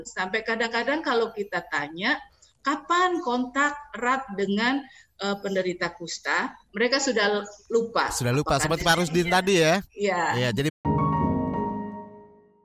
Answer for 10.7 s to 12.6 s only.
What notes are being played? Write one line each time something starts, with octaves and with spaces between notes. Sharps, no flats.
D#2 C#3 G#3 A#5
C#6
A#5
G#1 G#2 F#3 A#3
G#3 A#5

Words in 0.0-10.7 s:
Sampai kadang-kadang kalau kita tanya kapan kontak erat dengan uh, penderita kusta, mereka sudah lupa. Sudah lupa seperti Pak Rusdin tadi ya. Iya. Ya, jadi